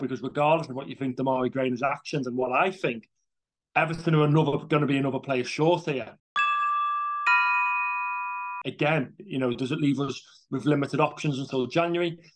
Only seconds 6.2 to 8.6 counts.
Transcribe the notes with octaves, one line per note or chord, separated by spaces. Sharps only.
D6 G#6 E7
B5 F6 A#6 D#7